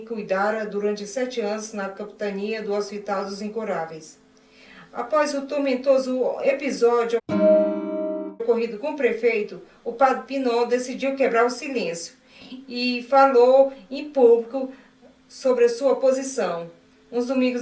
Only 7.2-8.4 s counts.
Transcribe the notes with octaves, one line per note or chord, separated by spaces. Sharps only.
G3 G#3 C#4 D#4 E4